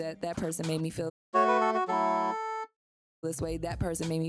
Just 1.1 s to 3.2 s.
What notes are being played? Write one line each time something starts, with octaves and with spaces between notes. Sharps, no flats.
A3 F#4 C#5
B4
A4
F#4
F#3 A3 E4 A4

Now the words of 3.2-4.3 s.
this way, that person made me